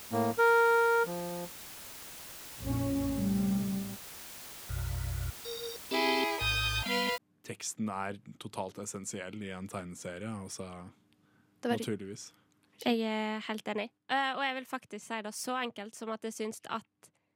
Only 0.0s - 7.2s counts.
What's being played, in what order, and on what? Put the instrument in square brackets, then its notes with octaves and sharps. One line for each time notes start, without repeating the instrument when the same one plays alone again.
[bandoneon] A2 A#3
A#4
F3
[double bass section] A#1 F2 C#4
A2 C3 G3
[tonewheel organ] A#1 F2 B2
A#4
[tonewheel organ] C4 G4 A5 [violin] E4 G#4
[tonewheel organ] A#1 A2 A5 [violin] D#6 G6
[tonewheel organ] G3 B3 [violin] B4 F5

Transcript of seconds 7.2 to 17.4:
teksten er totalt essensiell i en tegneserie. Altså, var- naturligvis. Jeg er helt enig. Eh, og jeg vil faktisk si det så enkelt som at jeg syns at